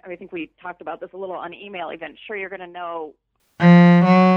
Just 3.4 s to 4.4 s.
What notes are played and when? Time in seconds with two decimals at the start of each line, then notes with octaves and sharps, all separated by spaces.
3.60 F3
4.04 F#3